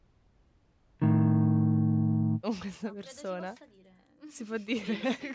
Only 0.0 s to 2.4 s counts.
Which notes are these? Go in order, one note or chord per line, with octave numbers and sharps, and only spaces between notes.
A2 D#3